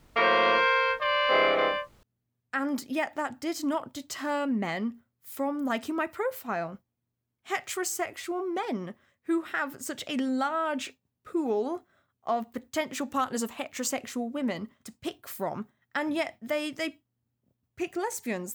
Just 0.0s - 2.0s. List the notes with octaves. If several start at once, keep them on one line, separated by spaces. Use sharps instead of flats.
A2 F#3 A#3 A#4 C5
C5 D5
G2 E3 G#3 C4
C5 D5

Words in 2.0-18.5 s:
And yet, that did not deter men from liking my profile. Heterosexual men who have such a large pool of potential partners of heterosexual women to pick from, and yet they they pick lesbians.